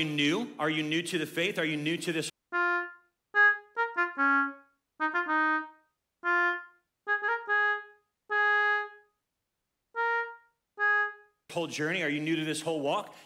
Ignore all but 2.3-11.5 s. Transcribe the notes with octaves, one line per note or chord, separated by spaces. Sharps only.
F4
G#4
A#4
F4
C#4
D#4
F4
D#4
F4
G#4
G#4
A#4
G#4
G#4
A#4
G#4